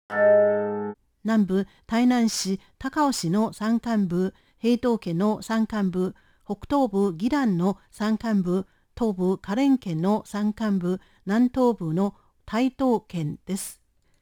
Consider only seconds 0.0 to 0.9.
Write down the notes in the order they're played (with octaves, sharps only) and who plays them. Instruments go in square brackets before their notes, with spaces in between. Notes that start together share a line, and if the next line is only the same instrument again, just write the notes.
[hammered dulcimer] G#2 A4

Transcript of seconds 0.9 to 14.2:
南部台南市、高尾市の山間部、平東県の山間部、北東部宜蘭の山間部、東部花蓮県の山間部、南東部の台東県です。